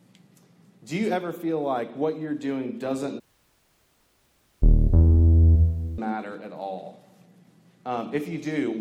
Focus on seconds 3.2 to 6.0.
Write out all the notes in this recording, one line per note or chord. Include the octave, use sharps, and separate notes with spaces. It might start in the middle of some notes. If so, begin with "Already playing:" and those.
D#1
E2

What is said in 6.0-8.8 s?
matter at all? Um, if you do,